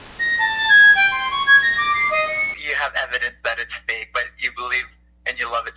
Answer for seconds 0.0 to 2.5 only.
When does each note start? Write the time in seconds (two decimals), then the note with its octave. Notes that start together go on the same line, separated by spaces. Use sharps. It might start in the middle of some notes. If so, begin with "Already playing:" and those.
0.19 A#6
0.39 A5
0.69 G#6
0.95 G5
1.11 C6
1.31 C#6
1.46 G#6
1.62 A#6
1.77 D6
1.94 C7
2.11 D#5
2.28 C#7